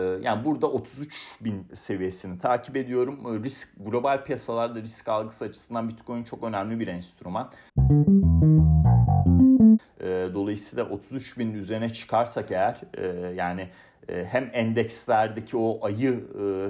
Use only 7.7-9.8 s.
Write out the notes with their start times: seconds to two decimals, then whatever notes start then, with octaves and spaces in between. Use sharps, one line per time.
7.78 C2
7.90 D3
8.07 G3
8.23 E2
8.42 D#3
8.58 D#2
8.84 A#1
9.08 F#1
9.26 F2
9.39 C4
9.60 A3